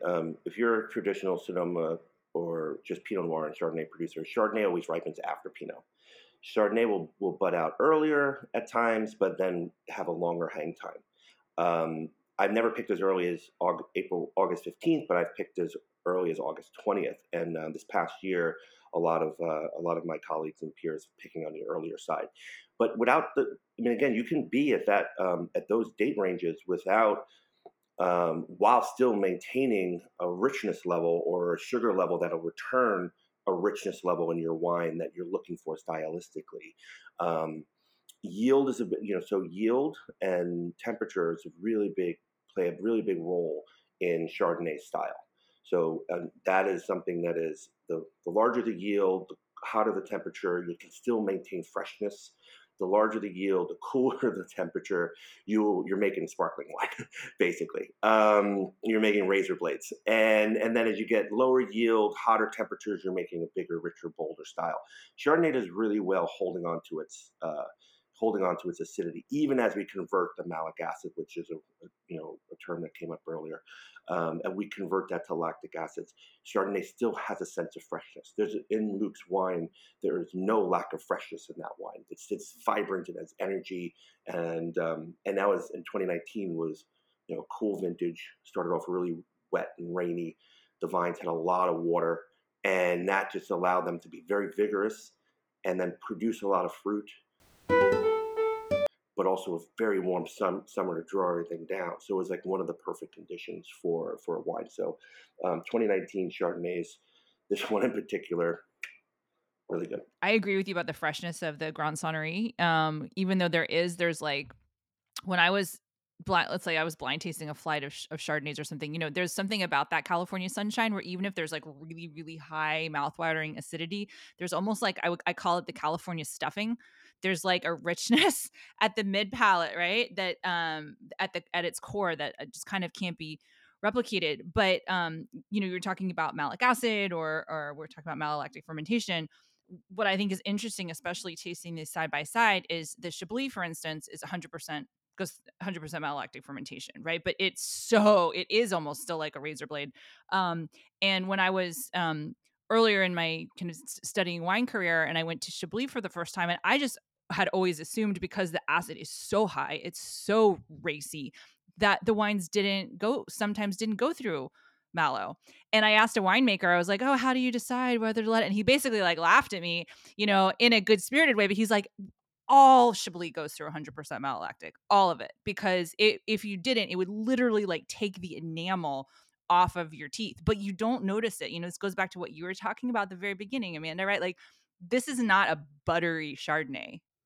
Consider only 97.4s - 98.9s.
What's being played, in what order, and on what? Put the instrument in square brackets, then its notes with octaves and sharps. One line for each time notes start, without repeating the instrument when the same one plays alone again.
[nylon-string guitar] E4 [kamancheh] B4
[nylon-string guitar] G4
A4
[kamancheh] A4
A4
[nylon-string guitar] D5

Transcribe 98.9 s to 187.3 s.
but also a very warm summer to draw everything down. So it was like one of the perfect conditions for for a wine. So um, 2019 Chardonnays, this one in particular, really good. I agree with you about the freshness of the Grand Sonnerie. Um, even though there is, there's like when I was blind let's say i was blind tasting a flight of, of chardonnays or something you know there's something about that california sunshine where even if there's like really really high mouthwatering acidity there's almost like I, call it the california stuffing there's like a richness at the mid palate, right? That um at the at its core that uh, just kind of can't be replicated. But um, you know, you're talking about malic acid or or we're talking about malolactic fermentation. What I think is interesting, especially tasting these side by side, is the Chablis, for instance, is 100% goes 100% malolactic fermentation, right? But it's so it is almost still like a razor blade. Um, and when I was um, earlier in my kind of studying wine career, and I went to Chablis for the first time, and I just had always assumed because the acid is so high, it's so racy that the wines didn't go sometimes didn't go through Malo. And I asked a winemaker, I was like, "Oh, how do you decide whether to let it?" And he basically like laughed at me, you know, in a good spirited way, but he's like, all Chablis goes through 100% malolactic, all of it, because it, if you didn't, it would literally like take the enamel off of your teeth, but you don't notice it. You know, this goes back to what you were talking about the very beginning, Amanda, right? Like, this is not a buttery Chardonnay